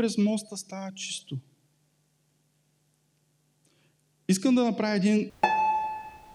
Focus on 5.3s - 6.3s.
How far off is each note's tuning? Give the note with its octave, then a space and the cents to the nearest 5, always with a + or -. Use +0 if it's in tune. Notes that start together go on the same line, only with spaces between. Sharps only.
A5 -25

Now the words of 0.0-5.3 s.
през моста, става чисто. Искам да направя един,